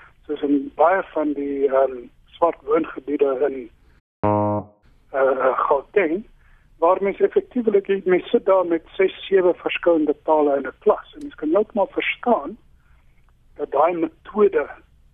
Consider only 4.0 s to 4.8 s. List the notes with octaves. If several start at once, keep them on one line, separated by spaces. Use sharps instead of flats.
G#2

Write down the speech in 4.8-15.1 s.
uh, Gauteng waar mens effektiewelik mense sit daar met 6 7 verskillende tale in 'n klas en mens kan nou maar verstaan dat daai metode